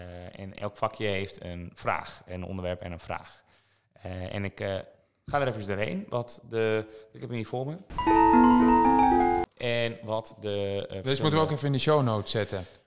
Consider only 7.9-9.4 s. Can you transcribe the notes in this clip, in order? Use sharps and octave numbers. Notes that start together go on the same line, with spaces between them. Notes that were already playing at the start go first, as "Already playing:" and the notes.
B5
E4 A4 A5
A#5
B3 A5
C6
B5
E4 A4
A#5
C4 G#5
G#5
G5
F4 A4
F#5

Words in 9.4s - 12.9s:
En wat de. dus moeten we ook even in de show notes zetten.